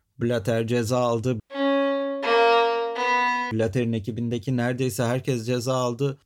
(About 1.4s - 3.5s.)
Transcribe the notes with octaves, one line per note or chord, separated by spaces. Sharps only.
C#4
A#3
B3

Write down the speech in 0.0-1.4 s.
Blatter ceza aldı.